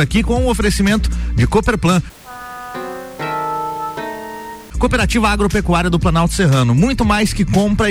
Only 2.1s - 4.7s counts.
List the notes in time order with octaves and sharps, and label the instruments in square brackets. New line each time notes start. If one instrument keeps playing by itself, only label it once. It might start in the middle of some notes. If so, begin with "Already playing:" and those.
[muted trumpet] B3
[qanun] F#3 C4
[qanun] D#3 A#4 E5 [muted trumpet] A4
[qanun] A3 D#4 [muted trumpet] A#5